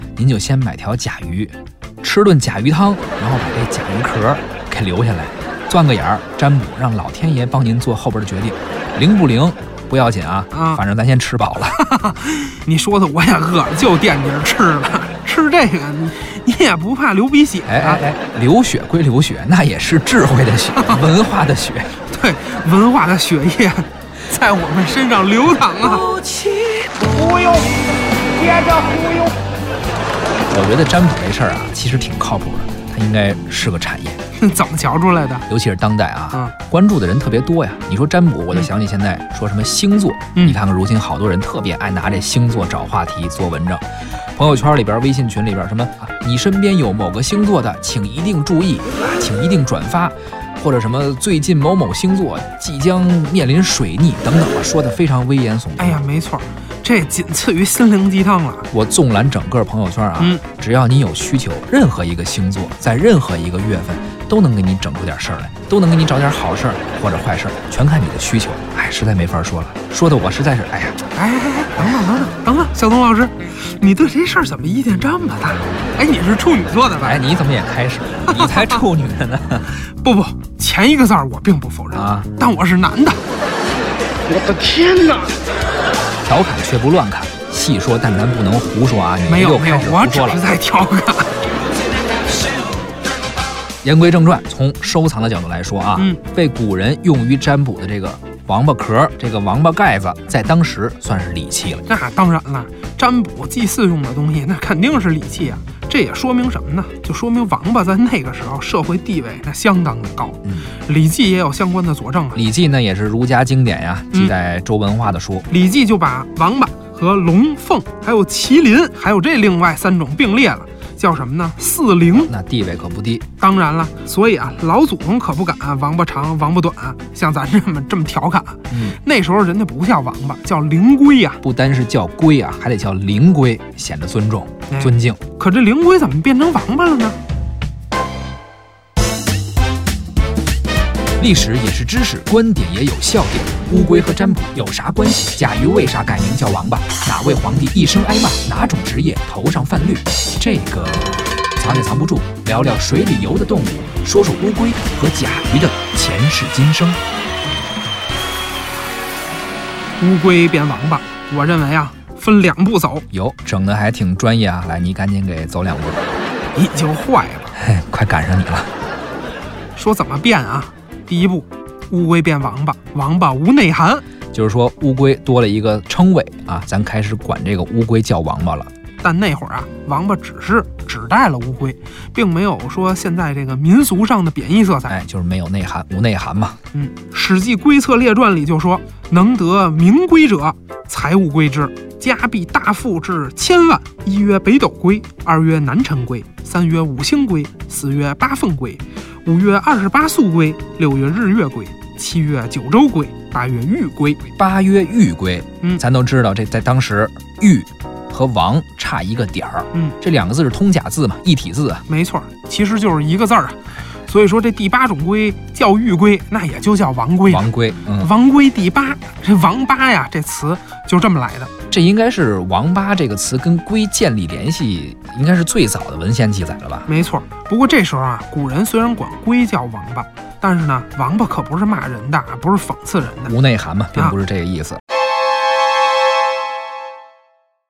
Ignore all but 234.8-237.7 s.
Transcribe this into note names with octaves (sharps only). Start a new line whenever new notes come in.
C5 E5 G#5 A5 C#6